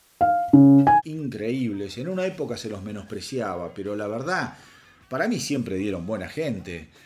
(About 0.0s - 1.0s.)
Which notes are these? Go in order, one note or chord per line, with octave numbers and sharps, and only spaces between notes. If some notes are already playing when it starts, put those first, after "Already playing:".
F5
C#3
G#5